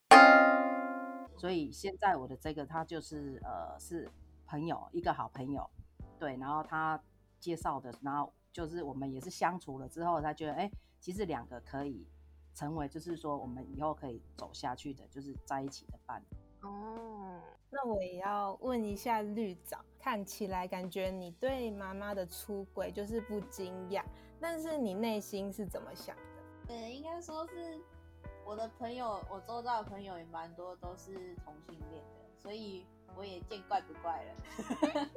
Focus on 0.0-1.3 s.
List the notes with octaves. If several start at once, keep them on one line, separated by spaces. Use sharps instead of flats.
C4 C#4 F4 D#5